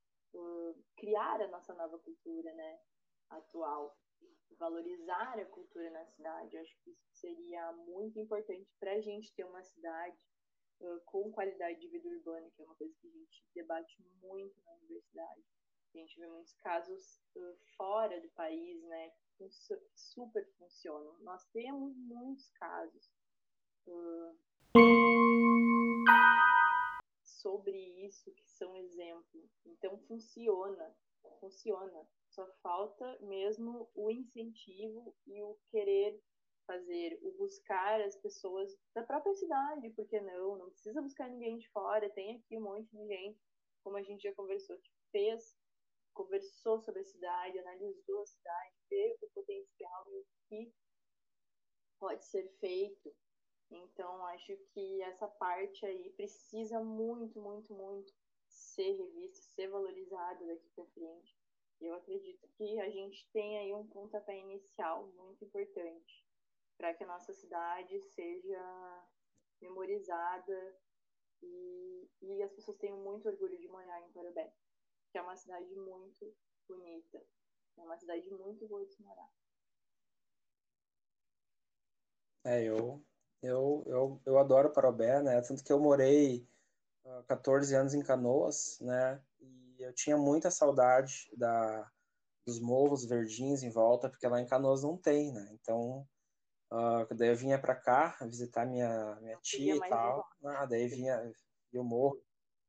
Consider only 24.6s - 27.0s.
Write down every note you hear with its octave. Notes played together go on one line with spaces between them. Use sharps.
A#3 C6 C#6 C#7
A#5 B5 D#6 F#6 G6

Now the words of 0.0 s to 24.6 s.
uh, criar a nossa nova cultura, né, atual, valorizar a cultura na cidade, eu acho que isso seria muito importante para a gente ter uma cidade uh, com qualidade de vida urbana, que é uma coisa que a gente debate muito na universidade. A gente vê muitos casos uh, fora do país, né, que super funcionam. Nós temos muitos casos uh,